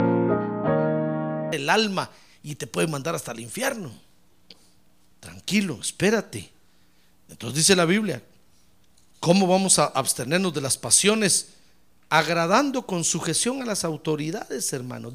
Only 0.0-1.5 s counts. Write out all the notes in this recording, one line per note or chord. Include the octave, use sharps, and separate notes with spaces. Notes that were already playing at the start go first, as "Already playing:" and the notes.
Already playing: A#2 F3 A#3 C#4 F4
G#3 D#4 G#4
D#3 A#3 D#4 A#4 C#5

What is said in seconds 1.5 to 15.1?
el alma y te puede mandar hasta el infierno? Tranquilo, espérate. Entonces dice la Biblia, ¿cómo vamos a abstenernos de las pasiones? Agradando con sujeción a las autoridades, hermanos.